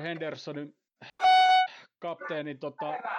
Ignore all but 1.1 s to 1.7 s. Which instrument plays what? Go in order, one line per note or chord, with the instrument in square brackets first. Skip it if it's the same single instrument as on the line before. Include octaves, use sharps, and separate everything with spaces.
[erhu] F#5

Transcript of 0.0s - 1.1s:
Hendersonin